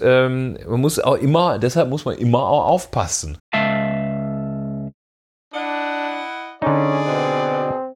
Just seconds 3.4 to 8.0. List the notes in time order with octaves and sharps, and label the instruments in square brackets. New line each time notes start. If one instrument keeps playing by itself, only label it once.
[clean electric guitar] C#2 G#3 E5 F5 A5
[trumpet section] D4 [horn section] E4 D#5 F#5
[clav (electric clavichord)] D3 D#4 [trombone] C#4 [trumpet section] G#4 D5
[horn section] B2 [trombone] C4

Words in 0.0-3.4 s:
ähm, man muss auch immer, deshalb muss man immer auch aufpassen.